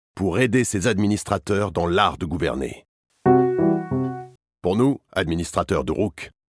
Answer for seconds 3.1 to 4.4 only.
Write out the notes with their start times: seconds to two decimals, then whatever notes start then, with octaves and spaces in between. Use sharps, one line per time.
3.26 C3 F#4
3.58 E3 G3
3.91 C3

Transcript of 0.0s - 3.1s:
pour aider ses administrateurs dans l'art de gouverner.